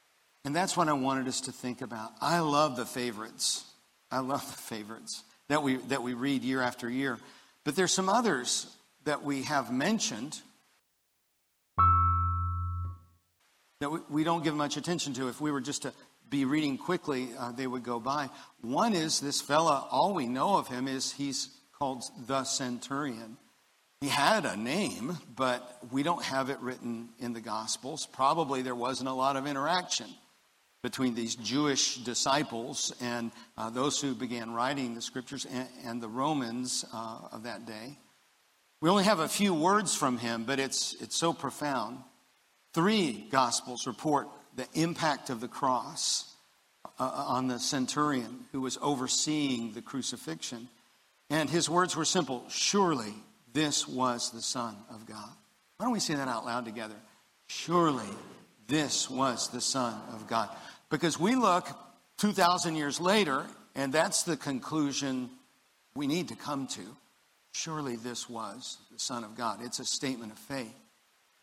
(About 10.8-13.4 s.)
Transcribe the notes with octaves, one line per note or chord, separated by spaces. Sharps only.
F2 C#6 E6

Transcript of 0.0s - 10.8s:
And that's what I wanted us to think about. I love the favorites. I love the favorites that we, that we read year after year. But there's some others that we have mentioned